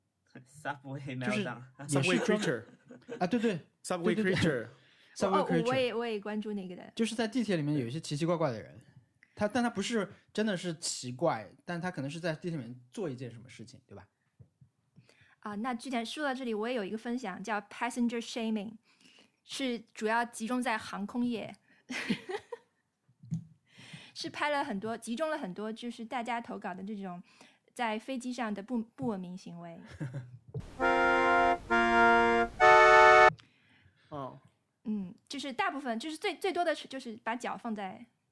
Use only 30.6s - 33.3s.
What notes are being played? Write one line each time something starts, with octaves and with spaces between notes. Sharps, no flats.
C4 F4 A#4 F5
A#3 F4 A#4 F5
F#4 A4 D#5 F#5 A5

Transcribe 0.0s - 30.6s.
Subway 就是 Meltdown，也 Subway 是 Creature，Subway 啊？对对 Creature，，Subway 哦，我 Creature，我也我也关注那个的。就是在地铁里面有一些奇奇怪怪的人，他但他不是真的是奇怪，但他可能是在地铁里面做一件什么事情，对吧？啊，那之前说到这里，我也有一个分享叫 passenger shaming，是主要集中在航空业，是拍了很多，集中了很多，就是大家投稿的这种在飞机上的不不文明行为。